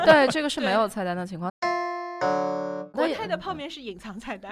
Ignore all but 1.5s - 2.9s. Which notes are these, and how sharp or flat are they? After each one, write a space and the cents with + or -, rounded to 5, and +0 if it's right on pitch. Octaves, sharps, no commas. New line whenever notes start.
F4 +5 E5 +0
D3 +0 F#3 -10